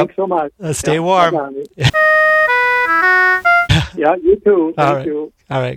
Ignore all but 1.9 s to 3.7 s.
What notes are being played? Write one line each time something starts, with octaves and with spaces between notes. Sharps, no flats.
D#5
B4
E4
F#4
F5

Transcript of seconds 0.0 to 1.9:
Thanks so much. Uh, stay Yeah, warm. bye-bye.